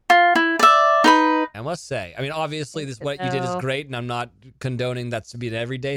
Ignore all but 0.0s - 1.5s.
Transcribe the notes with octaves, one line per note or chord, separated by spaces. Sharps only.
F4
E4
D5 E5
D#4 B4 B5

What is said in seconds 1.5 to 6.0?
I must say. I mean, obviously, this what you did is great, and I'm not condoning that to be an everyday